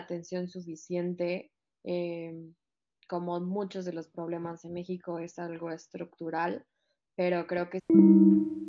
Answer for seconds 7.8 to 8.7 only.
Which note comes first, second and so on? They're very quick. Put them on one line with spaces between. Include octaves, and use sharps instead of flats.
E4 G3 D#4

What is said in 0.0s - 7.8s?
atención suficiente. Eh, como muchos de los problemas de México es algo estructural, pero creo que